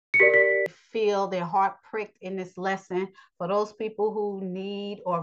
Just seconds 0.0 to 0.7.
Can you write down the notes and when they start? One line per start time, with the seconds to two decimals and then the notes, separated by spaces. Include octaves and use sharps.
0.14 C#7
0.20 G4 A#4 D5 B6
0.34 B6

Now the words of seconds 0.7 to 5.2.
feel their heart pricked in this lesson for those people who need or